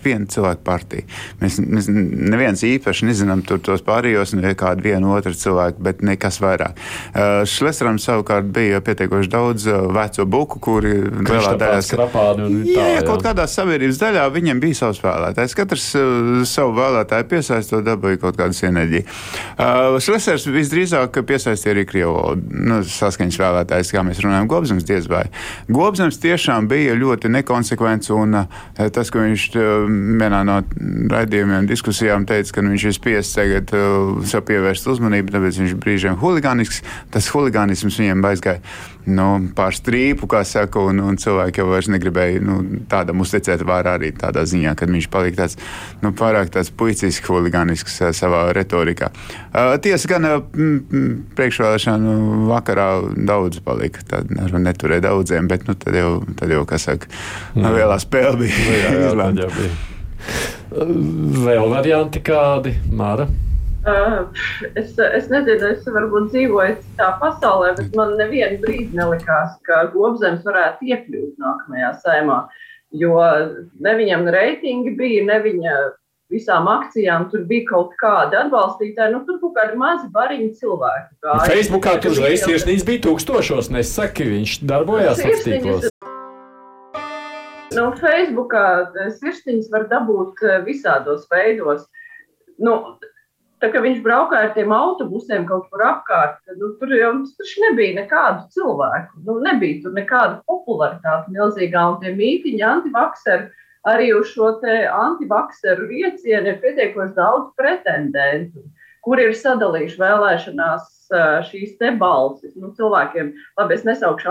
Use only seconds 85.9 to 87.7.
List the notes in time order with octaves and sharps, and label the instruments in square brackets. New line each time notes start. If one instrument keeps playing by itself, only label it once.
[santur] G3 C4
[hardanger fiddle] D4 [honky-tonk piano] D#5 [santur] D6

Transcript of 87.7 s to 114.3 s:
Nu, Facebookā sirsniņas var dabūt visādos veidos. Nu, Tā kā viņš braukāja ar tiem autobusiem kaut kur apkārt, nu, tur jau nebija nekādu cilvēku. Nu, nebija tur nekāda popularitāte milzīgā, un tie mītiņi, antivakseri, arī uz šo antivakseru iecienu ir pietiekoši daudz pretendentu, kuri ir sadalījuši vēlēšanās šīs te balsis. Nu, cilvēkiem, labi, es nesaukšu